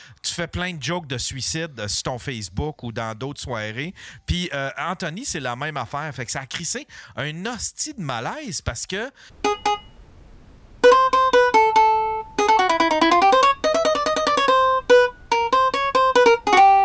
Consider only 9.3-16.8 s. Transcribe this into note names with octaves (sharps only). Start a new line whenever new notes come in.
G#4
G#4
B4
C5
C5
B4
A4
A4
G#4
A4
F#4
E4
E4
D#4
E4
F4
G4
C5
C#5
D#5
E5
D#5
D5
D#5
D#5
D5
C#5
C5
B4
A#4
C5
C#5
C5
B4
A#4
G#4
F#4
G4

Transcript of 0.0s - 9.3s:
tu fais plein de jokes de suicide euh, sur ton Facebook ou dans d'autres soirées. Puis euh, Anthony, c'est la même affaire. Fait que ça a crissé un hostie de malaise parce que